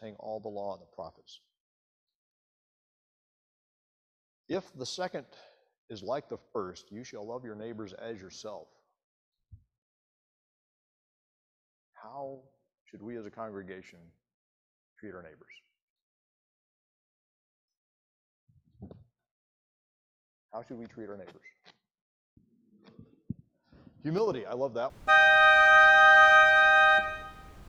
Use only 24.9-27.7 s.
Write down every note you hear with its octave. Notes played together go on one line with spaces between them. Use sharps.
D#5 G5 D#6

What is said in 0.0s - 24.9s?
hang all the law and the prophets. If the second is like the first, you shall love your neighbors as yourself. How should we as a congregation treat our neighbors? How should we treat our neighbors? Humility, I love that